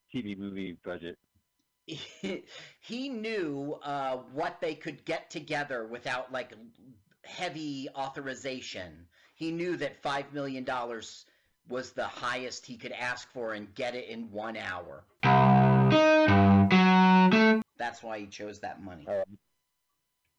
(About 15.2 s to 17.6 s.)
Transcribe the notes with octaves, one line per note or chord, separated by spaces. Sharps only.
C2
D#4
G2
F#3
A3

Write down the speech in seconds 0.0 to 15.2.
TV movie budget. he, he knew uh, what they could get together without like heavy authorization. He knew that five million dollars was the highest he could ask for and get it in one hour.